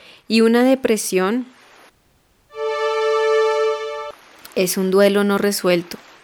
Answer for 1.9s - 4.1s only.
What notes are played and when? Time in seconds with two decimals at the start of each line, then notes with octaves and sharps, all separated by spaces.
2.49 A4 D5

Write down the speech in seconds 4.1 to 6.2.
es un duelo no resuelto.